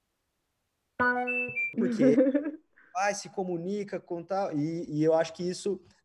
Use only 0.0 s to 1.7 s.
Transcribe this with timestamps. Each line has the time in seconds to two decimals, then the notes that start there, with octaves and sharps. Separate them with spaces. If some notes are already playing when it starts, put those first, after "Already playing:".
1.00 B3 F#6
1.15 F#5
1.27 E7
1.56 D7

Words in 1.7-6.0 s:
Porque vai, se comunica com tal, e, e eu acho que isso,